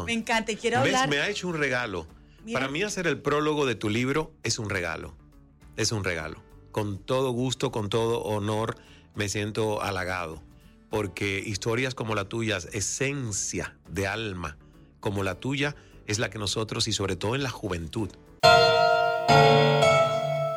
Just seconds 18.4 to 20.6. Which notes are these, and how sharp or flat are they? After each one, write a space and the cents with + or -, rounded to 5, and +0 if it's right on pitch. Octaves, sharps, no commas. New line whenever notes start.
F4 +0 A#4 +0 E5 -35
D3 +0 A#3 +0 C#4 -25
E5 +0 C#6 +0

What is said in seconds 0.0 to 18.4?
Me encanta. quiero hablar. Me ha hecho un regalo para mí hacer el prólogo de tu libro es un regalo. Es un regalo. Con todo gusto, con todo honor, me siento halagado. Porque historias como la tuya, esencia de alma como la tuya, es la que nosotros, y sobre todo en la juventud,